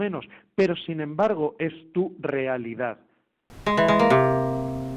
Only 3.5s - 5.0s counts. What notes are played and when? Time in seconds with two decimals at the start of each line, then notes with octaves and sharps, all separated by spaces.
3.66 G#3
3.77 E3
3.88 G#3
3.99 A#3
4.10 C3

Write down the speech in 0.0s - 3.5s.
menos, pero sin embargo es tu realidad,